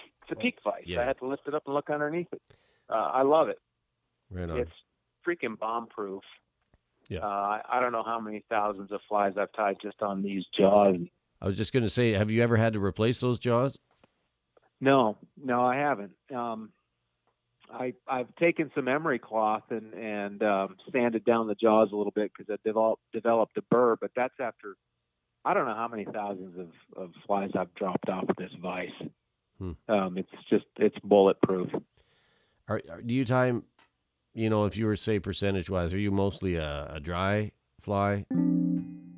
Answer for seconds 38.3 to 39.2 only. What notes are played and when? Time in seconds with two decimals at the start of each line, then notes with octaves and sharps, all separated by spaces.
38.31 C4
38.34 F3
38.38 D4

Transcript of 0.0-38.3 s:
It's a Peak vice. Yeah. I had to lift it up and look underneath it. Uh, I love it. Right on. It's freaking bomb proof. Yeah. Uh, I, I don't know how many thousands of flies I've tied just on these jaws. I was just going to say, have you ever had to replace those jaws? No, no, I haven't. Um, I I've taken some emery cloth and and um, sanded down the jaws a little bit because I developed developed a burr, but that's after I don't know how many thousands of, of flies I've dropped off of this vise. Hmm. Um, it's just it's bulletproof. Are, are do you time? You know, if you were say percentage wise, are you mostly a, a dry fly